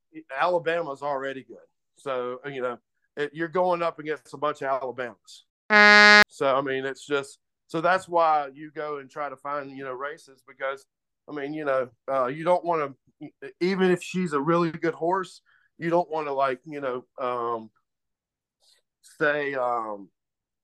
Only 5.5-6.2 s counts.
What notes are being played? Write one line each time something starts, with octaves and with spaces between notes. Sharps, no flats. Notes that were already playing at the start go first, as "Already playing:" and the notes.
G#3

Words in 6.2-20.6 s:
So, I mean, it's just so that's why you go and try to find, you know, races because, I mean, you know, uh, you don't want to, even if she's a really good horse, you don't want to, like, you know, um, say, um,